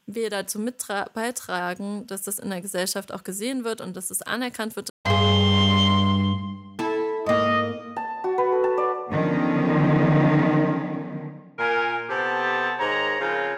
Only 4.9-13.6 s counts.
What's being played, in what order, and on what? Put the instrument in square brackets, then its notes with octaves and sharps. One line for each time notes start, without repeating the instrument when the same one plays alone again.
[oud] G2 G#4 [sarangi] C6
[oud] E4 A4
[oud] G#2 A#3 [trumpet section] D#5
[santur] A5
F#4
B4
A4
A5
D5
[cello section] D3 D#3 F3 F#3 B3 C#4
[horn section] A#2 A#4 G#5
C3 B3 G4 A4 A5
G#2 D#3 C#5 A#5
C#3 F3 C4 F4 G#4 A#4